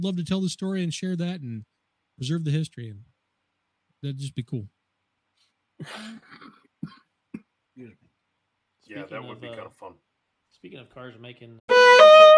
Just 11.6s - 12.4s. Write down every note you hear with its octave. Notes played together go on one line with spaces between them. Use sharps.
B4
D#5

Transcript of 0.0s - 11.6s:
love to tell the story and share that and preserve the history, and that'd just be cool. Yeah, Speaking that would of, be uh, kind of fun. Speaking of cars making